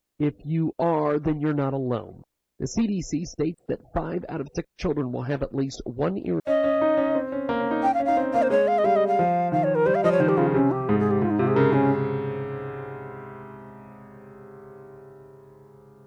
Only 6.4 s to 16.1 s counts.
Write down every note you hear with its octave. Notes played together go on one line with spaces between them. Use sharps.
C#4 D#5
C#4
D#4
C#4
C4
C#4
A#3
C#4
D#4
C#4 G5
F5
C#4
D#4 F5
C4
A#3 F5
C5
G#3 C#5
F5
D#5
G3 F5
D#5
F5
F3
D#3 F5
C#5
A#4
G3 C5
F5
F3 D#5
C#5
D#3 C5
G4
C#3 F4
C3 C#4
G4
G#2 G#4
G#4
G4
G#2 F4
D#4
C3 F4
G#4
C#3 A#4
C#4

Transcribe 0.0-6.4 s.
If you are, then you're not alone. The CDC states that five out of six children will have at least one ear